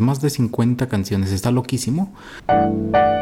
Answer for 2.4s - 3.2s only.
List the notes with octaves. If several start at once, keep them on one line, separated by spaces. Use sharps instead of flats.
G2 E3 A3 D5 F#5
D5 F#5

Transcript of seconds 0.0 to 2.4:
más de 50 canciones, está loquísimo,